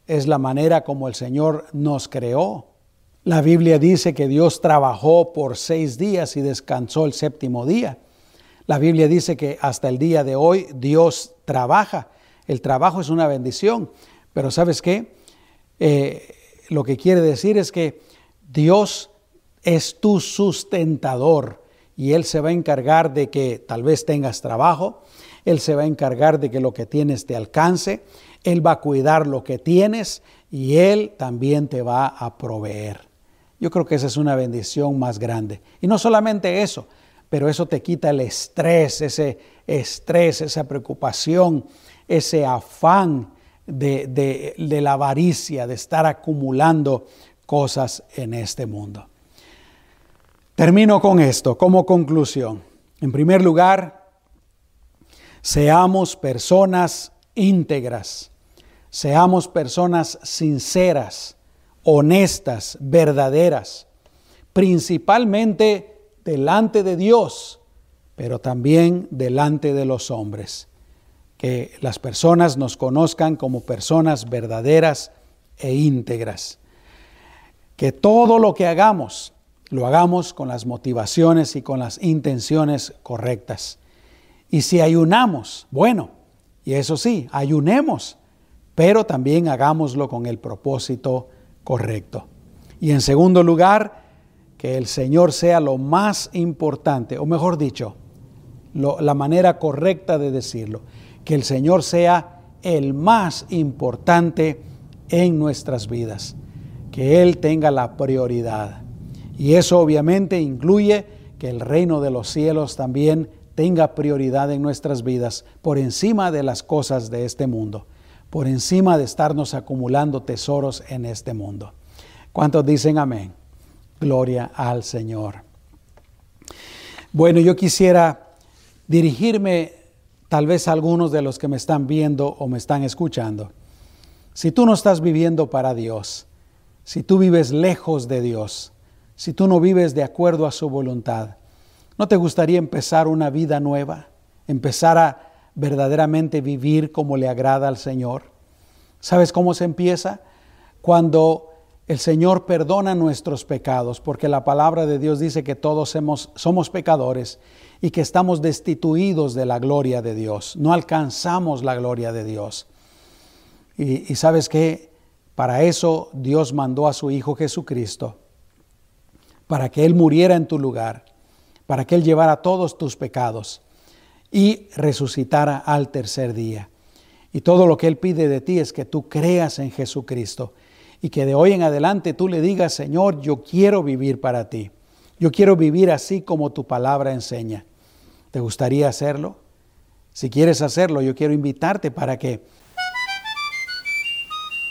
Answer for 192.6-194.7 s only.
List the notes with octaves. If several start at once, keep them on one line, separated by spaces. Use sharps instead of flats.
F#5
B5
G5
A5
D6
C7
F#6
D7
F7
D#6
F7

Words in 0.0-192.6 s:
Es la manera como el Señor nos creó. La Biblia dice que Dios trabajó por seis días y descansó el séptimo día. La Biblia dice que hasta el día de hoy Dios trabaja. El trabajo es una bendición, pero ¿sabes qué? Eh, lo que quiere decir es que Dios es tu sustentador y Él se va a encargar de que tal vez tengas trabajo, Él se va a encargar de que lo que tienes te alcance, Él va a cuidar lo que tienes y Él también te va a proveer. Yo creo que esa es una bendición más grande. Y no solamente eso, pero eso te quita el estrés, ese estrés, esa preocupación, ese afán de, de, la avaricia, de estar acumulando cosas en este mundo. Termino con esto como conclusión. En primer lugar, seamos personas íntegras, seamos personas sinceras, honestas, verdaderas, principalmente delante de Dios, pero también delante de los hombres. Que las personas nos conozcan como personas verdaderas e íntegras. Que todo lo que hagamos, lo hagamos con las motivaciones y con las intenciones correctas. Y si ayunamos, bueno, y eso sí, ayunemos, pero también hagámoslo con el propósito correcto. Y en segundo lugar, que el Señor sea lo más importante, o mejor dicho, la manera correcta de decirlo, que el Señor sea el más importante en nuestras vidas, que Él tenga la prioridad. Y eso obviamente incluye que el reino de los cielos también tenga prioridad en nuestras vidas por encima de las cosas de este mundo, por encima de estarnos acumulando tesoros en este mundo. ¿Cuántos dicen amén? Gloria al Señor. Bueno, yo quisiera dirigirme tal vez algunos de los que me están viendo o me están escuchando. Si tú no estás viviendo para Dios, si tú vives lejos de Dios, si tú no vives de acuerdo a su voluntad, ¿no te gustaría empezar una vida nueva? Empezar a verdaderamente vivir como le agrada al Señor. ¿Sabes cómo se empieza? Cuando el Señor perdona nuestros pecados, porque la palabra de Dios dice que todos somos, pecadores y que estamos destituidos de la gloria de Dios, no alcanzamos la gloria de Dios. Y, y sabes que para eso Dios mandó a su Hijo Jesucristo, para que Él muriera en tu lugar, para que Él llevara todos tus pecados y resucitara al tercer día. Y todo lo que Él pide de ti es que tú creas en Jesucristo y que de hoy en adelante tú le digas, Señor, yo quiero vivir para ti. Yo quiero vivir así como tu palabra enseña. ¿Te gustaría hacerlo? Si quieres hacerlo, yo quiero invitarte para que